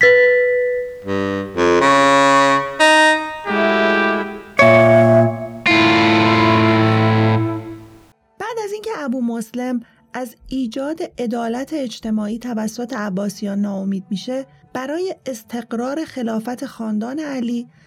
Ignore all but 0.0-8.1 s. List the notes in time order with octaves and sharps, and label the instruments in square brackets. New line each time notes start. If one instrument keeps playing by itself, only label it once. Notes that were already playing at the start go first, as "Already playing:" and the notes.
[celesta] B4 A6 B6
[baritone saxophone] G2
F2
C#3
D#4
[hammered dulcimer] A2 F#3 [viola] G#3 E4 [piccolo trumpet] G4
[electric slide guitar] A#2 C#5 [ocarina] E5
[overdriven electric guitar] A2 F4 [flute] E4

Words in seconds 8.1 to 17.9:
بعد از اینکه ابو مسلم از ایجاد عدالت اجتماعی توسط عباسیان ناامید میشه برای استقرار خلافت خاندان علی